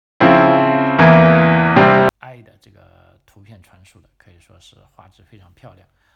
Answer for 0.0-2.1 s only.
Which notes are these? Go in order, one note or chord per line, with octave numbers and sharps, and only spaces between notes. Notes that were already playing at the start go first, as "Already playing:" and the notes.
C#3 F3 C4 E4
E2 E3 A#3 E4
C3 G3 C4